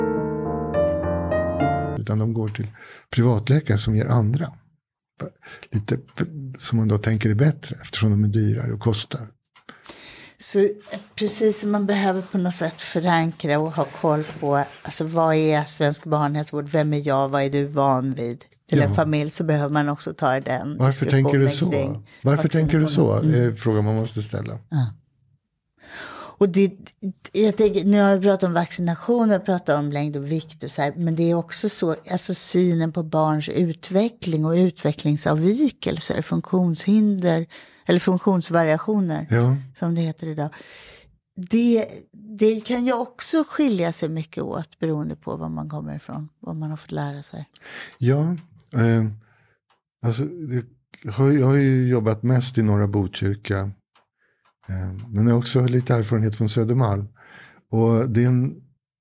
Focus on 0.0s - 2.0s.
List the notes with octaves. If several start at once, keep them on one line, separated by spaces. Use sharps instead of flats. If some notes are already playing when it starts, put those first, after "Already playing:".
Already playing: D#2 D#3 A3 A4 A#4
D#3
D#2
F2 D5
F2 D5
F2 D#5
D3 F5